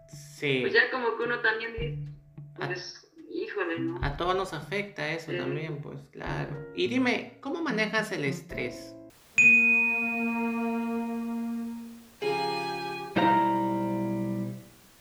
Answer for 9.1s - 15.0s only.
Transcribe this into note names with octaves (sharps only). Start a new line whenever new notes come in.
A#3 D#7
C#3 F3 G4 G#4 G#5 A#5
B1 G3 E4 C5 F5 A#5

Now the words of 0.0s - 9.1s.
Sí. Pues ya como que uno también pues, híjole, ¿no? A todos nos afecta eso también, pues, claro. Y dime, ¿cómo manejas el estrés?